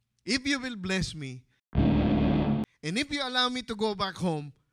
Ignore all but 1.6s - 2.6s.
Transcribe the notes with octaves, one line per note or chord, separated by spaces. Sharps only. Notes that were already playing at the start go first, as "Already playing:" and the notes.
D1 C#2 A2 D3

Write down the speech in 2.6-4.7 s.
and if you allow me to go back home,